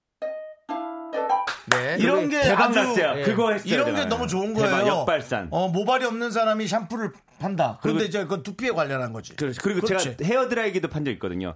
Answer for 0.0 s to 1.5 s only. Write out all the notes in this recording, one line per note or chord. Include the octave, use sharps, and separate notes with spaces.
D#5
D4 E4 F5
A4 B4 D5 D#5
G5 B5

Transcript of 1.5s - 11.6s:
네. 이런 게 대박 아주 났어요. 예. 그거 했어요. 이런 게. 너무 좋은 대박, 거예요. 역발산. 어, 모발이 없는 사람이 샴푸를 판다. 그런데 이제 그건 두피에 관련한 거지. 그렇죠. 그리고 그렇지. 제가 헤어 드라이기도 판 적 있거든요.